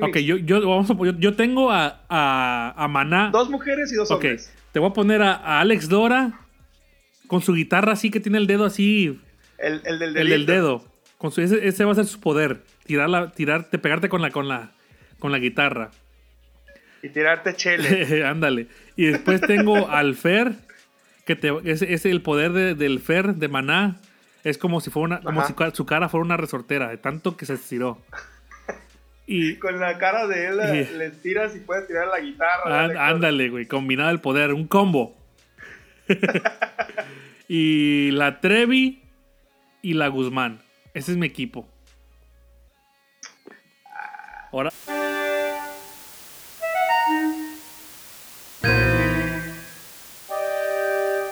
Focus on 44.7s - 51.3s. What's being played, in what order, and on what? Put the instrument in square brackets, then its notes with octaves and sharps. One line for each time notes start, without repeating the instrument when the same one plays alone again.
[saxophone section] D4 [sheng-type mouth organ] G4 D5
[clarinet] E5
F#5
A#5
D#4
[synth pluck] B1 A#2 [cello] E3 [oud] D#4 C5 [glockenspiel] G6 G#6 D#7
[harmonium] G4 D5 D#5 G5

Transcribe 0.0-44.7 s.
mixto. Ok, yo, yo, vamos a, yo, yo tengo a, a, a Maná. Dos mujeres y dos Ok, hombres. te voy a poner a, a Alex Dora con su guitarra así que tiene el dedo así, El, el del el del dedo. Con su, ese, ese va a ser su poder. Tirar la, tirarte, pegarte con la, con la, con la guitarra. Y tirarte chele. Ándale. Y después tengo al Fer, que te, es, es el poder de- del Fer de Maná. Es como si fuera una, como si su cara fuera una resortera, de tanto que se estiró. Y Con la cara de él le- tiras y puedes tirar la guitarra. Ándale, güey, combinado el poder, un combo. y la Trevi y la Guzmán. Ese es mi equipo. Ahora,